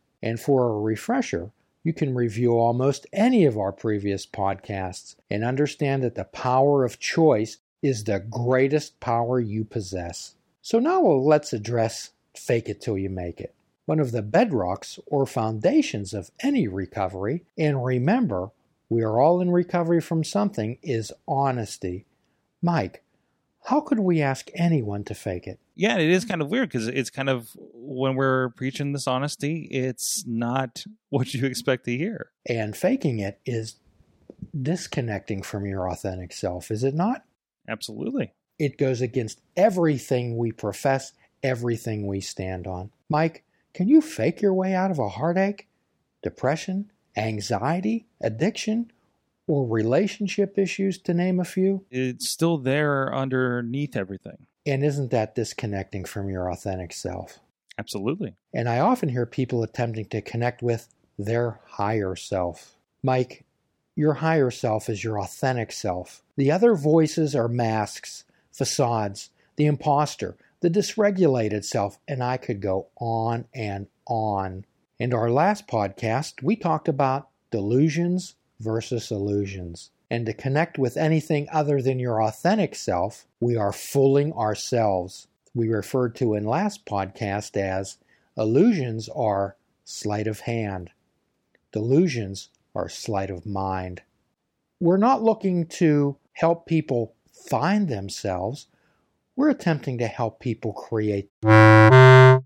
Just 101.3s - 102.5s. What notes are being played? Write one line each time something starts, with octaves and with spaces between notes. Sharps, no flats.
A2
C3